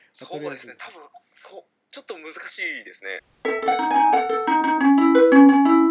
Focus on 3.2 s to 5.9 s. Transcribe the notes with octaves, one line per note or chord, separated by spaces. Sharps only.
A4 E5
A4
F#5
D#4
G#5
D#4
A4 F#5
A4
D#4
D#4
C#4
E4
B4
C#4
C#4
E4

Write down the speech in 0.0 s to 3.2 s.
そうですね。多分そうちょっと難しいですね。